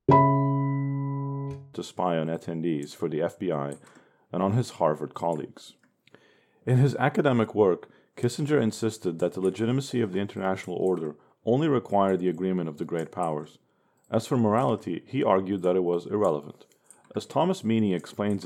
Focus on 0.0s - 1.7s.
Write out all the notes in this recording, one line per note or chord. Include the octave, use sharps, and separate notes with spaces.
C#3 E5 B5